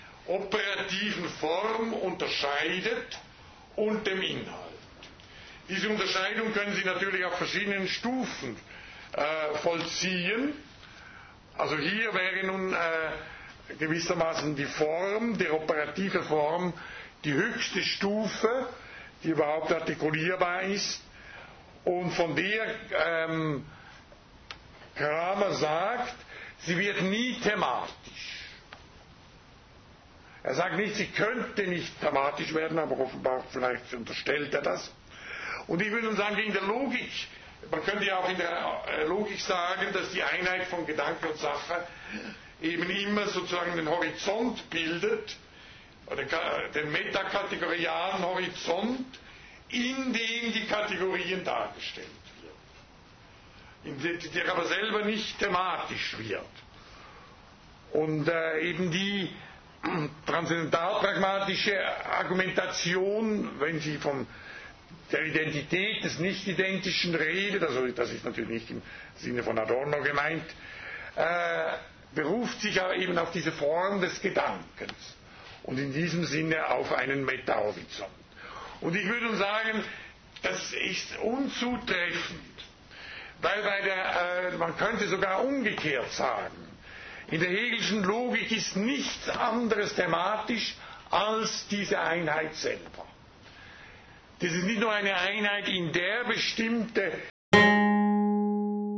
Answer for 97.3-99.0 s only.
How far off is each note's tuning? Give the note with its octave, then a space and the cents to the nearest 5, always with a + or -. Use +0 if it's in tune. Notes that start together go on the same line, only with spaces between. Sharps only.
G#3 -5